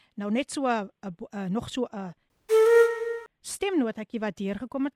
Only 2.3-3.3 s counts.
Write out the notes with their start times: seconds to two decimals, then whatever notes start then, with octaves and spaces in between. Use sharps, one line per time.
2.50 A4
2.66 A#4